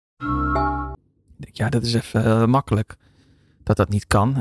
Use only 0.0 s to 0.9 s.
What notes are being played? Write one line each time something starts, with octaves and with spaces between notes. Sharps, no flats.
C2 D4 C#6 E6 F6
G4 E5 G#5